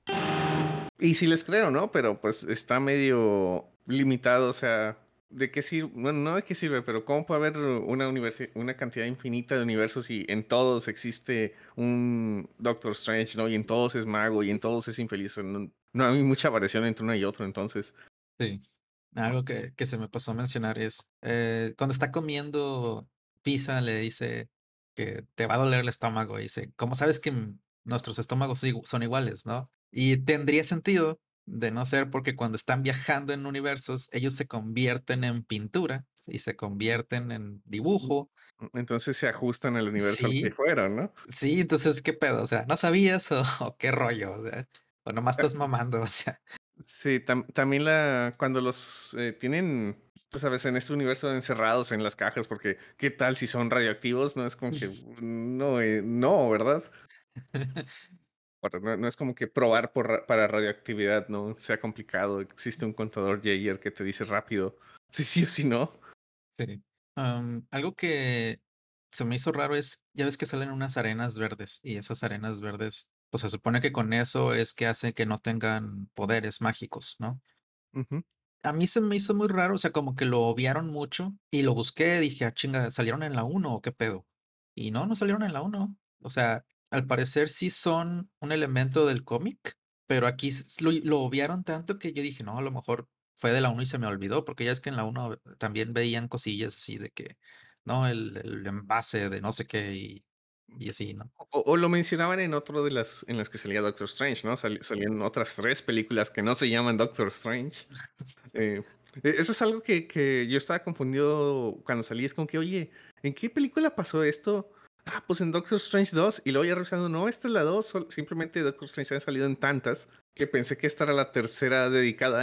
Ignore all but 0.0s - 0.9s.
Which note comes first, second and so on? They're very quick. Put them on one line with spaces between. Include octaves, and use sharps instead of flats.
G4 F3 G#3 D#3